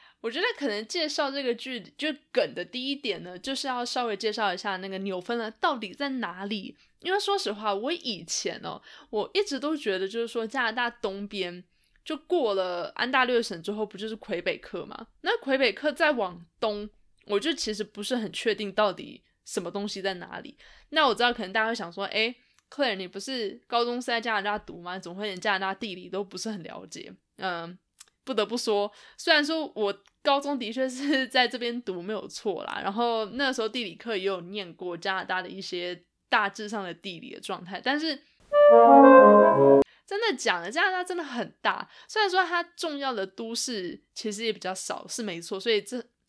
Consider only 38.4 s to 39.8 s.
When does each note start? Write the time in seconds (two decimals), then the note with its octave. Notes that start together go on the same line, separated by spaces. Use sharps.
38.53 D5
38.70 A#3
38.87 C#4
39.03 C5
39.19 G#3
39.41 E4
39.52 C#3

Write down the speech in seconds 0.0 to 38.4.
我觉得可能介绍这个剧就梗的第一点呢，就是要稍微介绍一下那个纽芬兰到底在哪里。因为说实话，我以前哦，我一直都觉得就是说加拿大东边就过了安大略省之后，不就是魁北克嘛？那魁北克再往东，我就其实不是很确定到底什么东西在哪里。那我知道可能大家会想说，哎，Claire，你不是高中是在加拿大读吗？总会连加拿大地理都不是很了解。嗯，不得不说，虽然说我。高中的确是 在这边读没有错啦，然后那时候地理课也有念过加拿大的一些大致上的地理的状态，但是